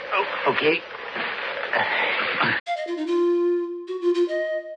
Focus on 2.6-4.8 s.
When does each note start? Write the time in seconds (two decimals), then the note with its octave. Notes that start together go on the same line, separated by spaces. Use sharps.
2.67 F5
2.77 D#5
2.87 F4
2.97 D#4
3.07 F4
3.88 F#4
4.01 F4
4.15 F4
4.28 D#5